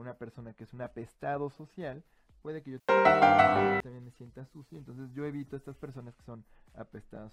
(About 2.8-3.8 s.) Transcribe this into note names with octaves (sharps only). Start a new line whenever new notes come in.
G3 A#4 C5
D#3 E5 F#5
G2 F5 G5
G#1 E5 F#5
G3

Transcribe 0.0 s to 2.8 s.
una persona que es un apestado social, puede que yo